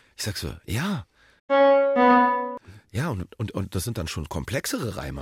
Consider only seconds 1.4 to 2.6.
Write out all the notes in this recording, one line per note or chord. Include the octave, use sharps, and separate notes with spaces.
C#4
B3